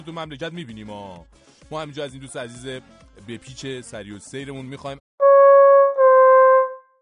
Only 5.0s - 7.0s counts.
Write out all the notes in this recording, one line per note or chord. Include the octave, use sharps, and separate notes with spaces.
C#5
C5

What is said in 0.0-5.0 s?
تو مملکت می‌بینیم ها ما همینجا از این دوست عزیز به پیچ سری و سیرمون می‌خوایم.